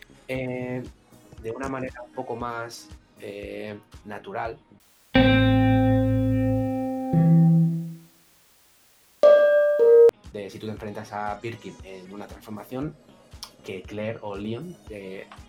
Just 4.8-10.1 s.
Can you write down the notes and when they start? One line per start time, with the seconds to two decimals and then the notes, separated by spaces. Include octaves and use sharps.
5.15 A1 C4
7.13 E3
9.23 D5
9.79 A#4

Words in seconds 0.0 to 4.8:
eh, de una manera un poco más eh, natural,